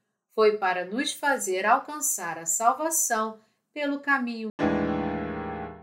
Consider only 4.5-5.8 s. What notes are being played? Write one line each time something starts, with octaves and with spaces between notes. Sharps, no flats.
D#2 A2 E3 G#3 D4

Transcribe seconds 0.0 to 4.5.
foi para nos fazer alcançar a salvação pelo caminho